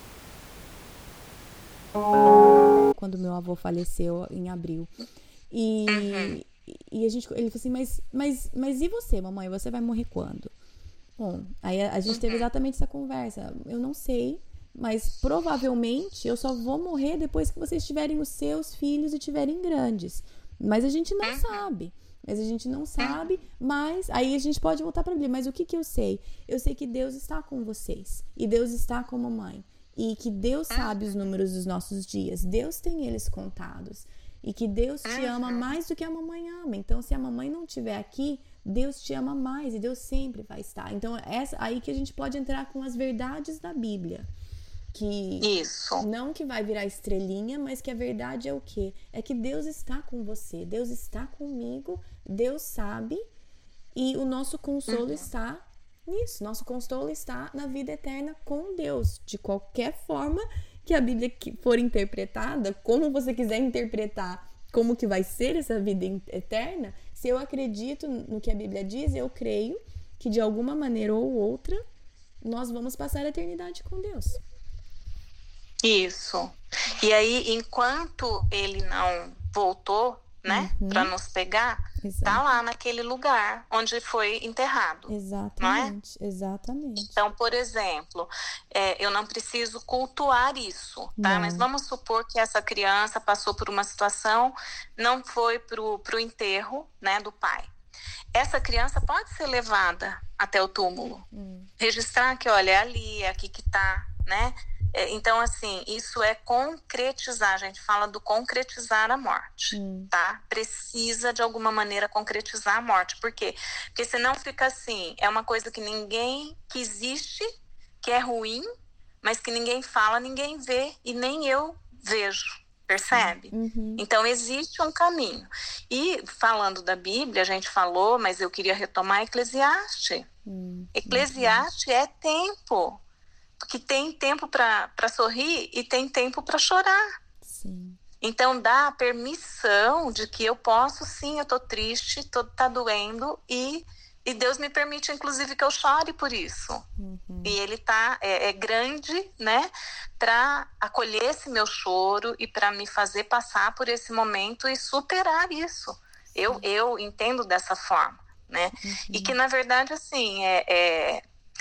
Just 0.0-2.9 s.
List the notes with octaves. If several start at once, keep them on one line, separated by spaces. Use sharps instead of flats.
G#3
C#3
F#3
A#4
G4
F5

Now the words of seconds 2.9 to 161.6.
Quando meu avô faleceu em abril. E, uhum. e a gente, ele falou assim, mas, mas, mas e você, mamãe? Você vai morrer quando? Bom, aí a, a gente teve uhum. exatamente essa conversa. Eu não sei, mas provavelmente eu só vou morrer depois que vocês tiverem os seus filhos e tiverem grandes. Mas a gente não sabe. Mas a gente não sabe, mas aí a gente pode voltar para Bíblia. Mas o que, que eu sei? Eu sei que Deus está com vocês e Deus está com a mamãe e que Deus sabe os números dos nossos dias. Deus tem eles contados e que Deus te ama mais do que a mamãe ama. Então, se a mamãe não estiver aqui, Deus te ama mais e Deus sempre vai estar. Então, é essa aí que a gente pode entrar com as verdades da Bíblia. Que Isso. não que vai virar estrelinha, mas que a verdade é o quê? É que Deus está com você, Deus está comigo, Deus sabe e o nosso consolo uhum. está nisso. Nosso consolo está na vida eterna com Deus, de qualquer forma que a Bíblia for interpretada, como você quiser interpretar como que vai ser essa vida eterna, se eu acredito no que a Bíblia diz, eu creio que de alguma maneira ou outra nós vamos passar a eternidade com Deus. Isso. E aí, enquanto ele não voltou, né, uhum. para nos pegar, tá Exato. tá lá naquele lugar onde foi enterrado. Exatamente, é? exatamente. Então, por exemplo, é, eu não preciso cultuar isso, tá? Não. Mas vamos supor que essa criança passou por uma situação, não foi pro, pro enterro, né, do pai. Essa criança pode ser levada até o túmulo, hum. registrar que, olha, é ali, é aqui que tá, né? É, então, assim, isso é concretizar, a gente fala do concretizar a morte, hum. tá? Precisa, de alguma maneira, concretizar a morte. Por quê? Porque senão fica assim, é uma coisa que ninguém, que existe, que é ruim, mas que ninguém fala, ninguém vê e nem eu vejo, percebe? Uhum. Então, existe um caminho. E, falando da Bíblia, a gente falou, mas eu queria retomar Eclesiastes. Hum. Eclesiastes é tempo que tem tempo para sorrir e tem tempo para chorar. Sim. Então dá a permissão de que eu posso, sim, eu tô triste, tô, tá doendo e, e Deus me permite, inclusive, que eu chore por isso. Uhum. E Ele tá é, é grande, né, para acolher esse meu choro e para me fazer passar por esse momento e superar isso. Eu, eu entendo dessa forma, né? Uhum. E que na verdade assim é, é